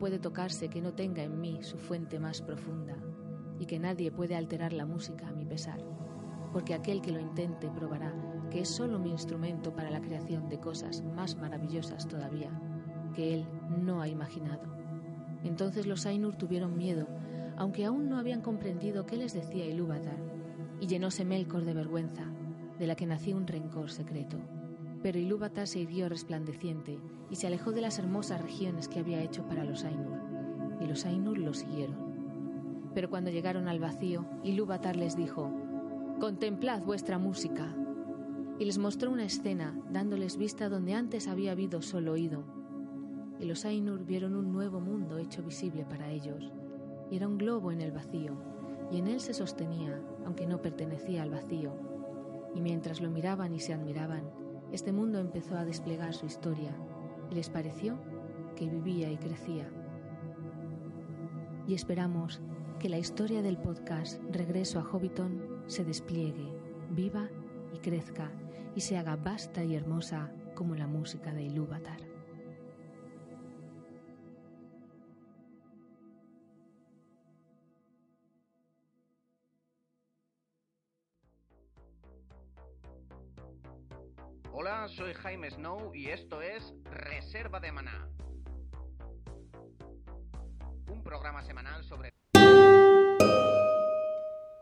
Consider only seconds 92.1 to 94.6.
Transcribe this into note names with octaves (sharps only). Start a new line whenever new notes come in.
G4
D#5